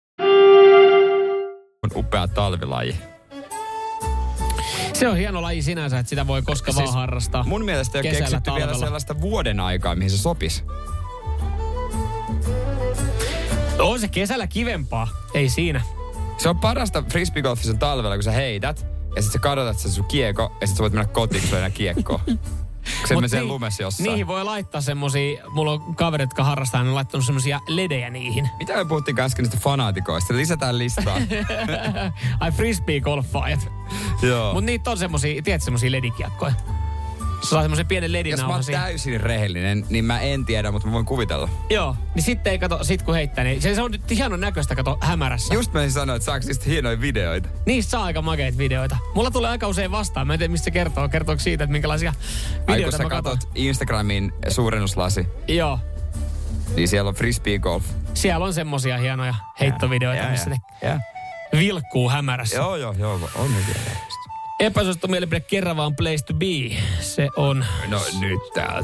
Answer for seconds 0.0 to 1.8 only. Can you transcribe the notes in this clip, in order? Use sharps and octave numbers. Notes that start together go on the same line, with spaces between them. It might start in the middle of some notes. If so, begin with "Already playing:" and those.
G4 F5